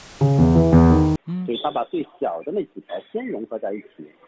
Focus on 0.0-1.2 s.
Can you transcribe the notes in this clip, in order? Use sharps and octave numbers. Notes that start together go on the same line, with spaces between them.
C#3
E2
E3
E2
D#3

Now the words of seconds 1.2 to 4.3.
嗯，所以他把最小的那几条先融合在一起，